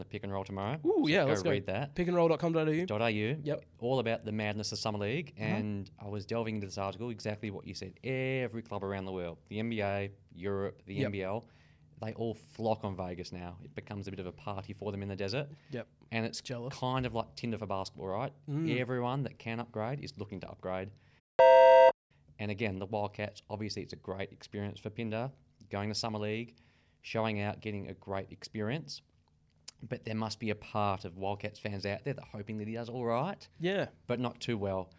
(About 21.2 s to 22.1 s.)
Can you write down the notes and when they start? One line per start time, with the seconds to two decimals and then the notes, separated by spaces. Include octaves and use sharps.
21.39 C5 E5 A#5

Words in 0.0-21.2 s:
the pick and roll tomorrow. Ooh So yeah go let's go read that. pickandroll.com.au .au. Yep. All about the madness of summer league, uh-huh. and I was delving into this article exactly what you said. Every club around the world, the NBA, Europe, the Yep. NBL, they all flock on Vegas now. It becomes a bit of a party for them in the desert. Yep. And it's Jealous. Mm. kind of like Tinder for basketball, right? Everyone that can upgrade is looking to upgrade.